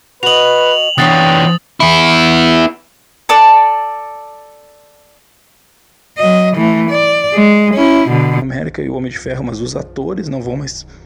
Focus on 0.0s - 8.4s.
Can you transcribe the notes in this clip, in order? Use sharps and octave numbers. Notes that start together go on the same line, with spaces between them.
F#4 B4 D#5 F7 F#7
E3 B3 D4 F4 C#5 G5 D#6 A6
B3 E4
A4 D5 A5 D6
F#3 D#5
E3 A3
D5
G#3
C#4 E4
B2 D3